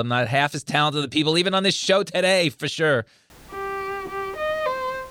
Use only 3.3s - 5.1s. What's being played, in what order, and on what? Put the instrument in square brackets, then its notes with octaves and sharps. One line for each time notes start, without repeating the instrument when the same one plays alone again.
[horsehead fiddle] G4
G4
D#5
C5